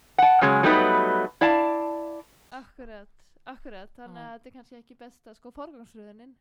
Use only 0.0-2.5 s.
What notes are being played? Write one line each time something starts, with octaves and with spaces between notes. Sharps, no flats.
F#5 A5
C#3 F#3 G#3 C#4
F#3 G3 A3 B3 D#4 B4
E4 D5 F5 A5